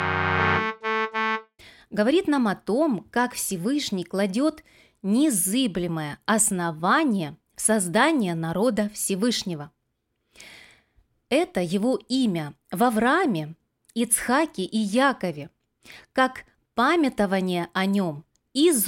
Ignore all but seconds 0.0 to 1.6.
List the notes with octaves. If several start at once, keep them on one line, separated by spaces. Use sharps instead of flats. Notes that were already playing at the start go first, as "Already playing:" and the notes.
Already playing: F#2 D#3
A3
A3
A3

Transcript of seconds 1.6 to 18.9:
говорит нам о том, как Всевышний кладет незыблемое основание в создание народа Всевышнего. Это его имя в Аврааме, Ицхаке и Якове, как памятование о нем из